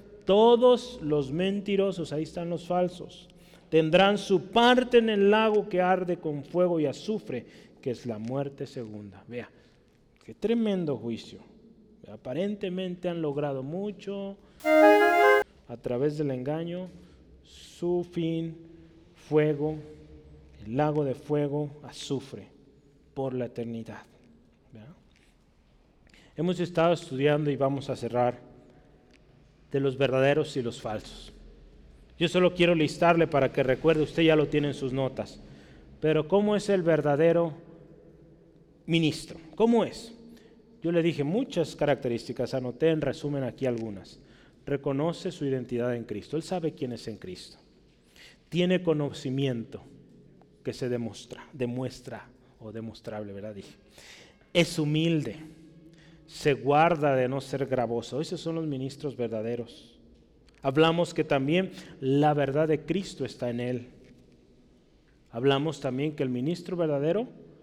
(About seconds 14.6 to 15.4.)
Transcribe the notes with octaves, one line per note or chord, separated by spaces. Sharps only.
D#4 F5
G#4 G#5
F4 G#5
F5
G#4
C5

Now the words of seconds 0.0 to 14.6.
todos los mentirosos, ahí están los falsos, tendrán su parte en el lago que arde con fuego y azufre, que es la muerte segunda. Vea, qué tremendo juicio. Aparentemente han logrado mucho